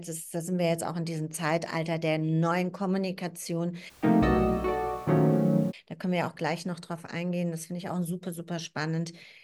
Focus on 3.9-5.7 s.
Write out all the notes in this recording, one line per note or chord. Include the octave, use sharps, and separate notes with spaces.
C3 F3 A3 A#3 D#4 G4
B1 A2 F#4 D5 D#5 E6
F#4 A4 D5
A#2 D#3 F3 F#3 A3 C#4